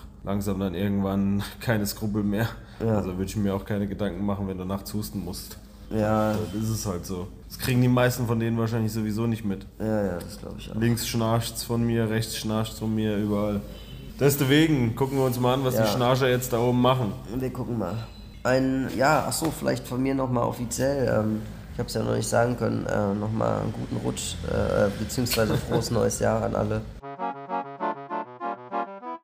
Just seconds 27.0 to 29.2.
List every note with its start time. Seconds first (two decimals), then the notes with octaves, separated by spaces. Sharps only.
27.02 C#3
27.18 F#3 A#3 C#4
27.33 C#3
27.48 F#3 A#3 C#4
27.63 C#3
27.79 F#3 A3 D4 F4
27.94 C#3
28.09 F#3 A3 D4 F4
28.24 B2
28.40 G3 A#3 C#4 F4
28.55 B2
28.70 G3 A#3 C#4 F4
28.86 G3
29.01 B3 E4